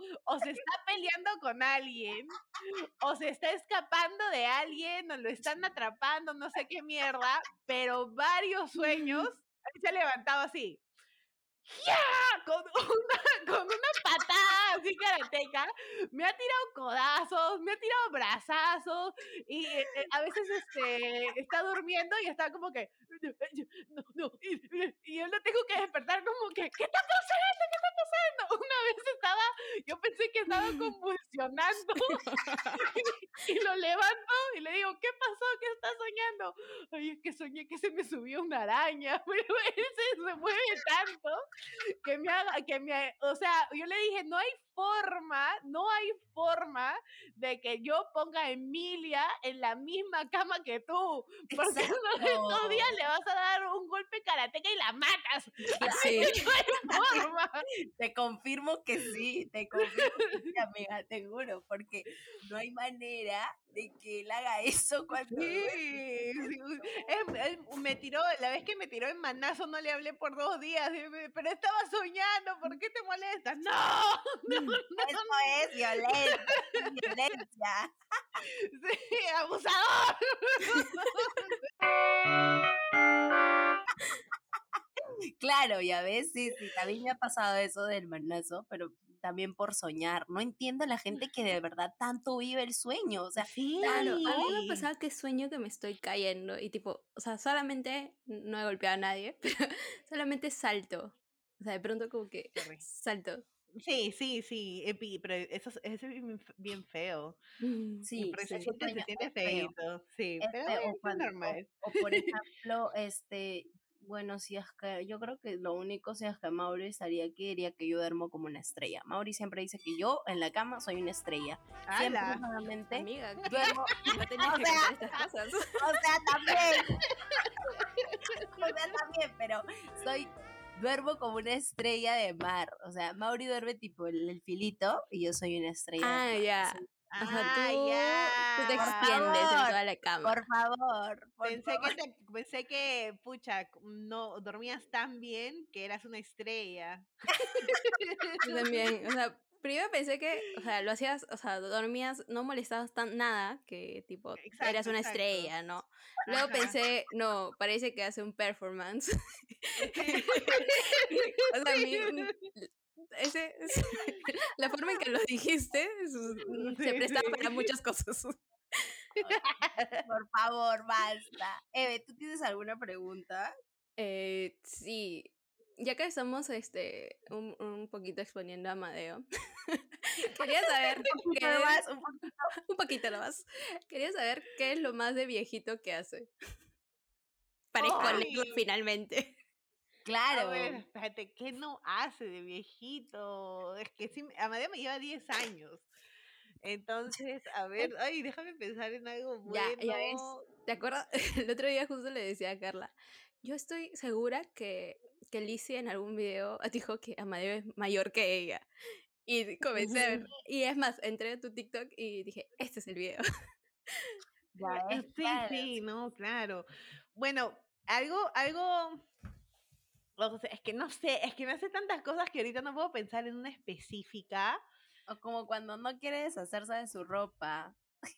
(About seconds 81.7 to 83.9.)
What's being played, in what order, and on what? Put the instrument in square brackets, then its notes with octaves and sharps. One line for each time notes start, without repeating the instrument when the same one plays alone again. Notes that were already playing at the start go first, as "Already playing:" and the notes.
[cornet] F#4 [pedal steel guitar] C5 D5
[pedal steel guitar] D3 [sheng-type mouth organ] E5 F#5
[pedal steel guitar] D#5
[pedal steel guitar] D4 F5 [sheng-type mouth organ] G#4 F#6
[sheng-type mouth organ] D4 F4 C#5 [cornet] G4 [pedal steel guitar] F#6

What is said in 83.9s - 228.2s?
Claro, y a veces sí, sí, también me ha pasado eso del manazo, pero también por soñar. No entiendo a la gente que de verdad tanto vive el sueño. O sea, sí. Claro, a mí me ha pasado que sueño que me estoy cayendo y tipo, o sea, solamente no he golpeado a nadie, pero solamente salto. O sea, de pronto como que salto. Sí, sí, sí, pero eso, es bien, feo. Mm, sí, se, siente, feito. Sí, pero es, normal. O, por ejemplo, este, bueno, si es que yo creo que lo único si es que Mauri estaría aquí diría que yo duermo como una estrella. Mauri siempre dice que yo en la cama soy una estrella. Siempre solamente Amiga, duermo. no tenías que sea, estas cosas. O sea, también. o sea, también, pero soy duermo como una estrella de mar. O sea, Mauri duerme tipo el, el filito y yo soy una estrella. Ah, de mar. ya. Ah, ya. Tú te extiendes en toda la cama. Por favor. Por pensé, favor. Que te, pensé que, pucha, no dormías tan bien que eras una estrella. Yo también, o sea, primero pensé que, o sea, lo hacías, o sea, dormías, no molestabas tan nada, que tipo, Exacto, eras una exacto. estrella, ¿no? Luego Ajá. pensé, no, parece que hace un performance. o sea, mi- ese, ese- la forma en que lo dijiste se Sí, prestaba sí. para muchas cosas. Por favor, basta. Eve, ¿tú tienes alguna pregunta? Eh, sí, ya que estamos este, un, un poquito exponiendo a Amadeo, quería saber qué Nada es- más, un poquito. un poquito nomás. Quería saber qué es lo más de viejito que hace. Exponerlo finalmente. A Claro. ver, espérate, ¿qué no hace de viejito? Es que sí, Amadeo me lleva 10 años. Entonces, a ver, ay, déjame pensar en algo bueno. Ya, ya ves. ¿Te acuerdas? El otro día justo le decía a Carla, yo estoy segura que, que Lizzie en algún video dijo que Amadeo es mayor que ella. Y comencé a ver. Y es más, entré a tu TikTok y dije, este es el video. Ya Sí, claro. sí, no, claro. Bueno, algo, algo, o sea, es que no sé, es que me hace tantas cosas que ahorita no puedo pensar en una específica. O como cuando no quiere deshacerse de su ropa.